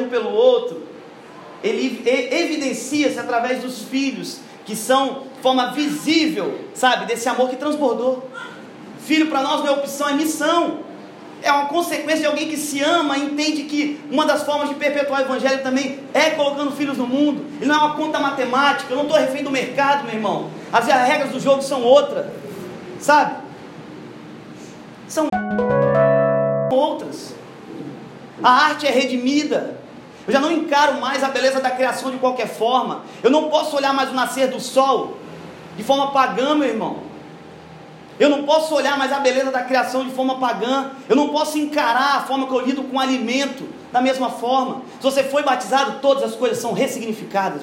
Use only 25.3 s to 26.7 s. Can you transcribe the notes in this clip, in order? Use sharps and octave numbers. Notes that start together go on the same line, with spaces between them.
G#3 F#5
G#3
B4
C#3 C#5
D5
C#3
E5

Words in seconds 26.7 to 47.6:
outras. A arte é redimida. Eu já não encaro mais a beleza da criação de qualquer forma. Eu não posso olhar mais o nascer do sol de forma pagã, meu irmão. Eu não posso olhar mais a beleza da criação de forma pagã. Eu não posso encarar a forma que eu lido com o alimento da mesma forma. Se você foi batizado, todas as coisas são ressignificadas,